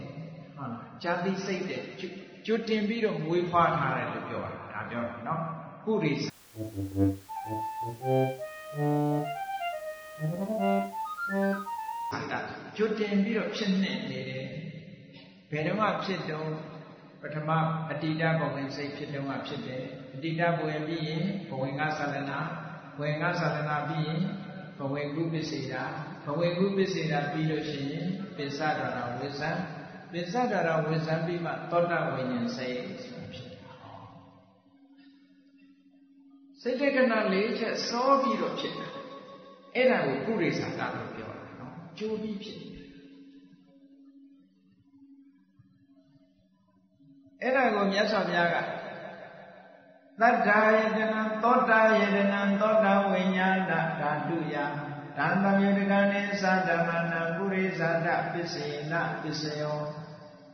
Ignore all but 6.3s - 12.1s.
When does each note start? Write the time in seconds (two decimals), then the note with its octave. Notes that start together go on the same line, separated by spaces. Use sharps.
6.56 A2
6.74 G2
6.92 G2
7.29 A5
7.36 G5
7.44 A2 A5
7.84 A#2
8.02 C3 G5
8.39 D#5
8.74 D3
9.10 D#5
9.23 F5
9.35 G5
9.48 G5
9.60 F5
9.72 D#5
9.84 D#5
10.20 D#3
10.29 F3
10.38 G3
10.47 A3
10.57 G3 F5
10.93 A5
11.05 D#6
11.17 F6
11.29 G3 A6
11.42 G6
11.53 D#6
11.66 A#5
11.77 A5
11.88 A#5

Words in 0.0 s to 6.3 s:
ဟုတ်လားကြာတိစိတ်တဲ့ကျွတ်တင်ပြီးတော့မွေးဖွားထားတယ်လို့ပြောတာဒါပြောတာနော်ပုရိ